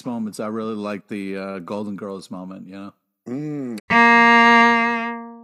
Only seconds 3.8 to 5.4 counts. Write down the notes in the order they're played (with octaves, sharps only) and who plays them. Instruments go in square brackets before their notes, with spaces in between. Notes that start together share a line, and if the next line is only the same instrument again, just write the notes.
[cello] A#3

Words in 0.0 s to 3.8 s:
moments, I really like the uh, Golden Girls moment. You know, Mm,